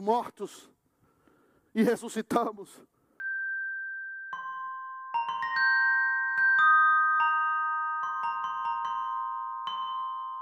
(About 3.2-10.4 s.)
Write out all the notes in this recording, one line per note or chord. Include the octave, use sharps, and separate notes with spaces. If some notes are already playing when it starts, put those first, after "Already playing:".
Already playing: G6
C6
A#5
C6
A#6
G6
G6
D#6
A#5
C6
A#5
C6
A#5
C6
C6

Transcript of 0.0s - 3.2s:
mortos e ressuscitamos.